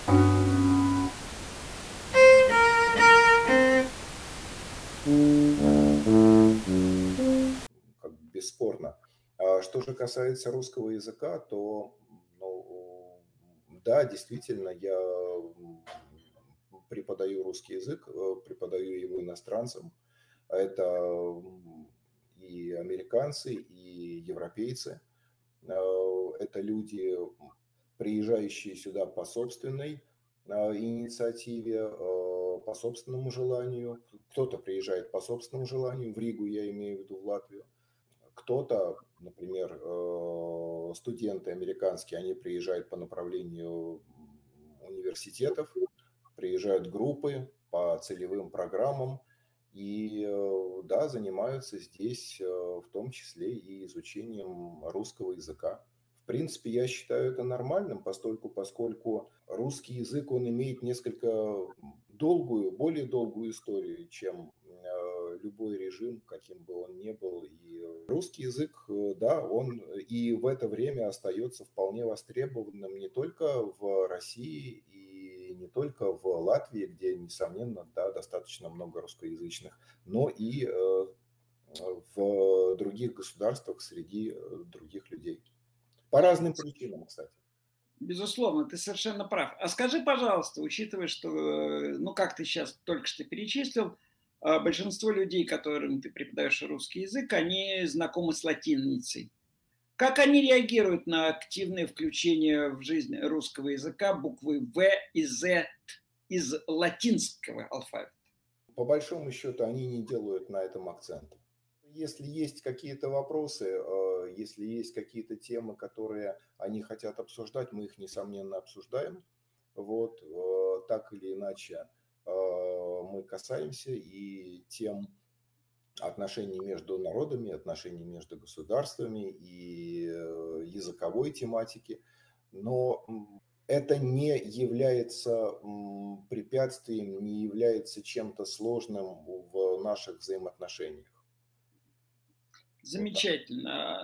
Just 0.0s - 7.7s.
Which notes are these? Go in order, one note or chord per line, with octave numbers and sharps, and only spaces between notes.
G2 B3 C#4 D4 F#4
C5
A#4
A#4
C4
D3
D2
A2
F#2
C4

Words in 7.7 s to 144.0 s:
как бы бесспорно. А что же касается русского языка, то ну, да, действительно, я преподаю русский язык, э, преподаю его иностранцам. Это и американцы, и европейцы. Э, это люди, приезжающие сюда по собственной э, инициативе, по собственному желанию. Кто-то приезжает по собственному желанию, в Ригу я имею в виду, в Латвию. Кто-то, например, студенты американские, они приезжают по направлению университетов, приезжают группы по целевым программам и, э, да, занимаются здесь э, в том числе и изучением русского языка. В принципе, я считаю это нормальным, постольку, поскольку русский язык, он имеет несколько долгую, более долгую историю, чем э, любой режим, каким бы он ни был. И русский язык, да, он и в это время остается вполне востребованным не только в России и не только в Латвии, где, несомненно, да, достаточно много русскоязычных, но и э, в других государствах среди э, других людей. По разным причинам, кстати. Безусловно, ты совершенно прав. А скажи, пожалуйста, учитывая, что, э, ну, как ты сейчас только что перечислил, большинство людей, которым ты преподаешь русский язык, они знакомы с латиницей. Как они реагируют на активное включение в жизнь русского языка буквы В и З из латинского алфавита? По большому счету они не делают на этом акцента. Если есть какие-то вопросы, э, если есть какие-то темы, которые они хотят обсуждать, мы их, несомненно, обсуждаем. Вот, э, так или иначе, мы касаемся и тем, отношений между народами, отношений между государствами и э, языковой тематики. Но это не является препятствием, не является чем-то сложным в наших взаимоотношениях. Замечательно.